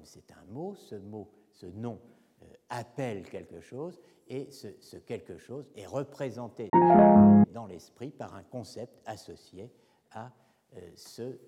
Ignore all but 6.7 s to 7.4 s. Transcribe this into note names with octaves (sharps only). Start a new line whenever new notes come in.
F3 A#5
G#5
F5
G#3 D#5 G#5
G#2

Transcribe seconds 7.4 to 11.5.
dans l'esprit par un concept associé à euh, ce